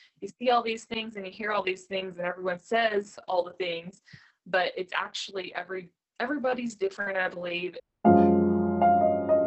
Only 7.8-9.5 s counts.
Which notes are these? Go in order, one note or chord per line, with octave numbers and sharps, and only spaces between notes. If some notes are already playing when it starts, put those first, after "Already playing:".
F#2 F3 G#3 F5
F5
D#5
D#5